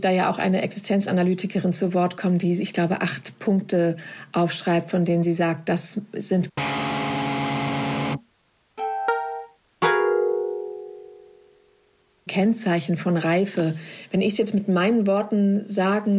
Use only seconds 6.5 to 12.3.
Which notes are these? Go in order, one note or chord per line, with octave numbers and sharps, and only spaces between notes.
D2 C#3
A4 E5 G5
A#4
F#4 G#4 A#4 B4 F5 G#5